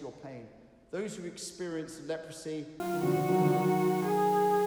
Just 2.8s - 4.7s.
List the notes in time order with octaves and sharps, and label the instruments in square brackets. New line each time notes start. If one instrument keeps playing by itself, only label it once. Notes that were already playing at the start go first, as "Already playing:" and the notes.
Already playing: [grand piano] F#3 [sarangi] F4
[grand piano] D#3
[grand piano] D3 F3 [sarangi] F#4
[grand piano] D3 F3
D#3 F#3
D3 F3
D#3 F#3
[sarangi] G#4